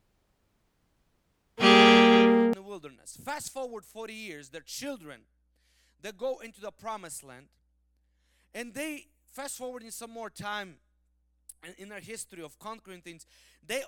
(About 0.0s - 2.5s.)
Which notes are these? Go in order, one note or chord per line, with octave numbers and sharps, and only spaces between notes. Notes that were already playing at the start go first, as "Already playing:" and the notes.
G3 A#3 G4 G#4